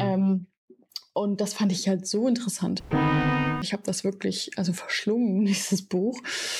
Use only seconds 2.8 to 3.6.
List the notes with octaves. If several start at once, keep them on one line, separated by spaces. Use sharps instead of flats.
D3 D#3 B3 C4 D#4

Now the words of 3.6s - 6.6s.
Ich habe das wirklich, also verschlungen, dieses Buch.